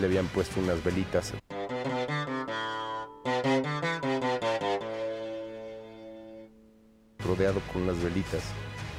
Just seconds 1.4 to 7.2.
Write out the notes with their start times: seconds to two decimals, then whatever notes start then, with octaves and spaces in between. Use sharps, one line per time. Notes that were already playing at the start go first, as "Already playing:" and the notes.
1.50 G2
1.69 B2
1.85 C3
1.89 B2
2.08 D3
2.27 C3
2.48 A2
3.25 B2
3.44 C3
3.64 D3
3.82 E3
4.03 C3
4.22 B2
4.42 A2
4.61 G2
4.81 A2